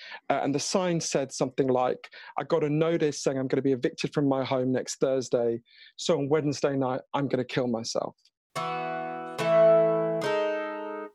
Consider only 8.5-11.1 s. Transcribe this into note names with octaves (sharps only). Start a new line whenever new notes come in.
E3 B3 F#4
E3 A3 E4 A4
G#3 D#4 A4